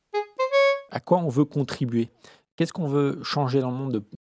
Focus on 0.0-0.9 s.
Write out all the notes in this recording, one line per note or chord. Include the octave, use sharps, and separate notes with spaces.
G#4
C5
C#5